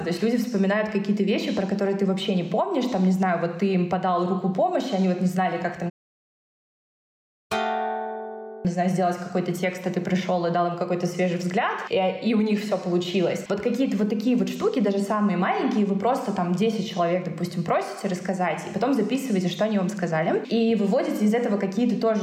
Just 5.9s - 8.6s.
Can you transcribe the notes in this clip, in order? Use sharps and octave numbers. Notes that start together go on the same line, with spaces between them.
A3 F#4 G4 D#5 F5 G5